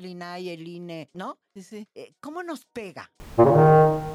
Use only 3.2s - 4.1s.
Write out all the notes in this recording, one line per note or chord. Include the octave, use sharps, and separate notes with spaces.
A#2
C#3
D#3